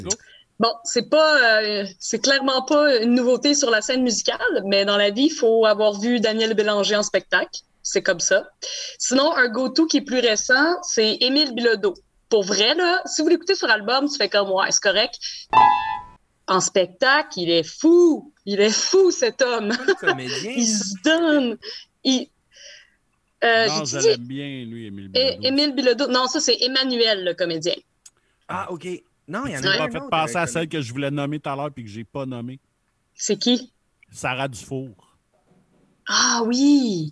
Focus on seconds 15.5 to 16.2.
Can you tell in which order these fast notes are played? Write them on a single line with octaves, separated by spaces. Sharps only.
A5 B5 G#5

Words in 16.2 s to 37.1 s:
En spectacle, il est fou. Il est fou, cet homme. Pas comédien. Il se donne. Il... Euh, non, je dit l'aime bien, lui, Émile É- Bilodeau. Émile Bilodeau. Non, ça, c'est Emmanuel, le comédien. Ah, OK. Non, il y en a m'as fait autre penser à celle que je voulais nommer tout à l'heure puis que j'ai pas nommée. C'est qui? Sarah Dufour. Ah oui!